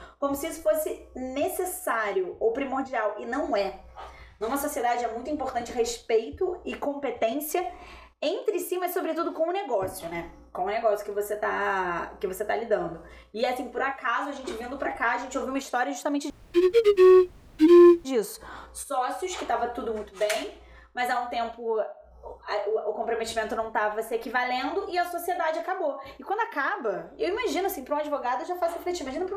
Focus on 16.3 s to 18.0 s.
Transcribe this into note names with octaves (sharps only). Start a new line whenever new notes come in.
F4
F#4
A#4
G#4
F#4
D#4
F4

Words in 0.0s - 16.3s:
como se isso fosse necessário ou primordial, e não é. Numa sociedade é muito importante respeito e competência entre si, mas sobretudo com o negócio, né? Com o negócio que você tá que você tá lidando. E assim, por acaso, a gente vindo pra cá, a gente ouviu uma história justamente